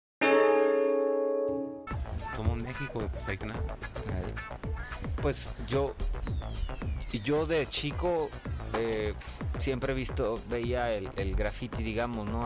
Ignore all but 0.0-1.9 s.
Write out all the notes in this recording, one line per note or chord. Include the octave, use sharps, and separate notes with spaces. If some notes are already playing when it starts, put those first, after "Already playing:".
C#4 D#4 G#4 A4 C#5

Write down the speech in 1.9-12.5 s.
somos México pues hay que nada. Pues yo, yo de chico eh, siempre he visto, veía el, graffiti, digamos, ¿no?